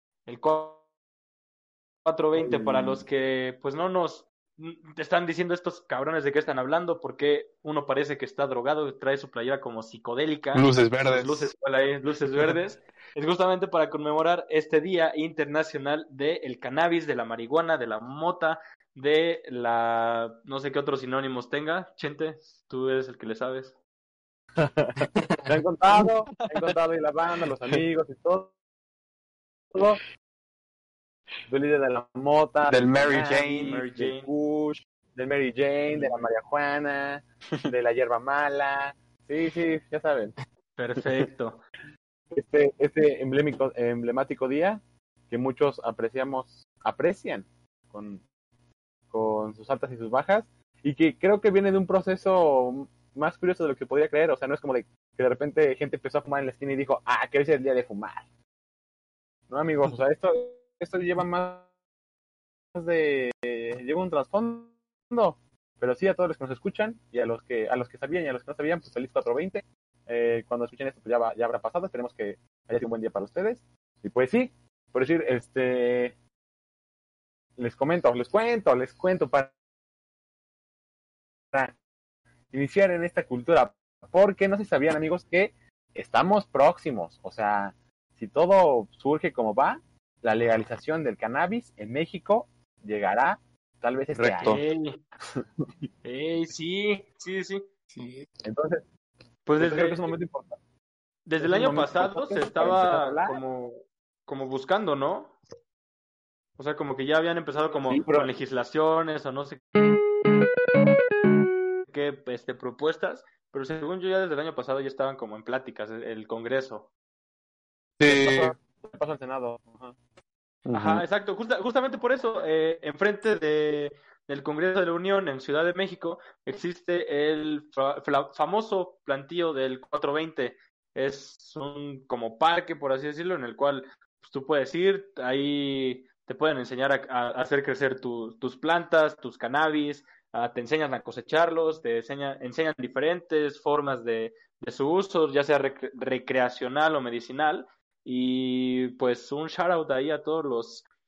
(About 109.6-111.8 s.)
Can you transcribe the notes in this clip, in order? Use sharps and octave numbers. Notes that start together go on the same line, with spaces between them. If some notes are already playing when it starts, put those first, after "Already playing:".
D3 G#3 G#4
D3 G#3 G#4
B4
B4
B4
D3 G#3 C#5
C#5
B4
G#4
D3 G#3 F#4